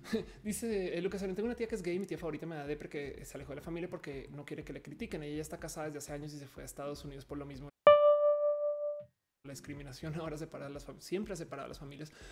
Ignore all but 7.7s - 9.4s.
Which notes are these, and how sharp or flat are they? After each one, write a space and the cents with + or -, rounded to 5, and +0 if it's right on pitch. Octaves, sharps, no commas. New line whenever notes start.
D5 +5